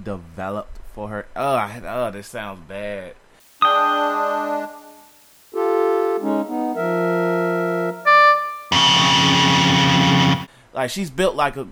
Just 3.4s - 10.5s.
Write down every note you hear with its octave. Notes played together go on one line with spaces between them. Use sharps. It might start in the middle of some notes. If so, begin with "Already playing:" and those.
G#3 D4 G5 D#6
F4 G4 A4
G#3 C#4 D#4
B3 D#4
F3 A#4 E5
D5
F2 C#3